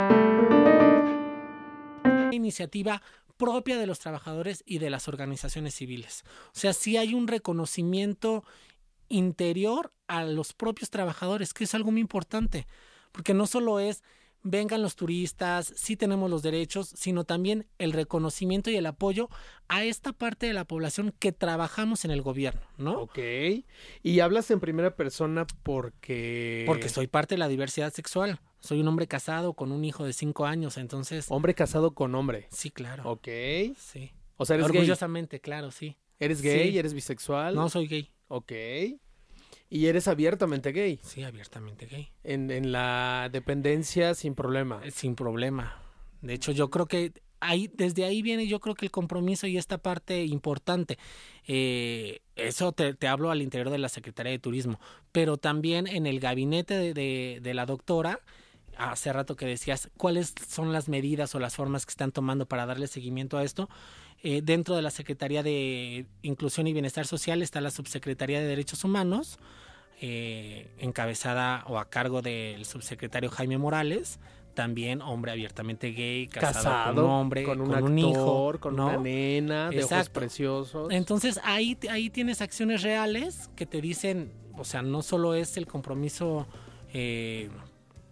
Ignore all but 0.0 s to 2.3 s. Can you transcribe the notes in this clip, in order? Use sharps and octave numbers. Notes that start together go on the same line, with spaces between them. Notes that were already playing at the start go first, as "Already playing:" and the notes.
Already playing: G3
A3
A#3
D4
D#4
D4
C4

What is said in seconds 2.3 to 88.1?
iniciativa propia de los trabajadores y de las organizaciones civiles. O sea, sí hay un reconocimiento interior a los propios trabajadores, que es algo muy importante, porque no solo es vengan los turistas, sí tenemos los derechos, sino también el reconocimiento y el apoyo a esta parte de la población que trabajamos en el gobierno, ¿no? Ok. Y hablas en primera persona porque... Porque soy parte de la diversidad sexual. Soy un hombre casado con un hijo de cinco años, entonces... Hombre casado con hombre. Sí, claro. Ok. Sí. O sea, eres Orgullosamente, claro, sí. ¿Eres gay? ¿Eres bisexual? No, soy gay. Ok. ¿Y eres abiertamente gay? Sí, abiertamente gay. En, en la dependencia sin problema. Eh, sin problema. De hecho, yo creo que ahí, desde ahí viene yo creo que el compromiso y esta parte importante. Eh, eso te, te, hablo al interior de la Secretaría de Turismo, pero también en el gabinete de, de, de la doctora hace rato que decías cuáles son las medidas o las formas que están tomando para darle seguimiento a esto. Eh, dentro de la Secretaría de Inclusión y Bienestar Social está la Subsecretaría de Derechos Humanos, eh, encabezada o a cargo del subsecretario Jaime Morales, también hombre abiertamente gay, casado, con un hombre, con un, hijo, con una nena, de ojos preciosos. Entonces ahí, ahí tienes acciones reales que te dicen, o sea, no solo es el compromiso eh,